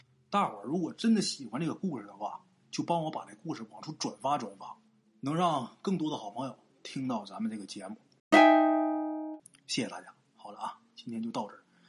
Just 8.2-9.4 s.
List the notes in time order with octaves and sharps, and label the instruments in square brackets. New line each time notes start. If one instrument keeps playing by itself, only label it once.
[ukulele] D#4 E5 G5 G#5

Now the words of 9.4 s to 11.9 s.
谢谢大家。好了啊，今天就到这儿，